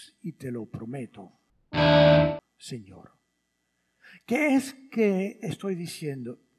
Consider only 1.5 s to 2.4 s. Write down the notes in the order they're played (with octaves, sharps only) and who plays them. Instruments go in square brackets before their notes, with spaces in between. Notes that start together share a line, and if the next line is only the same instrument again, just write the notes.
[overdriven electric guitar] D#2 E4 [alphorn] D4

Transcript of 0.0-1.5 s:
y te lo prometo,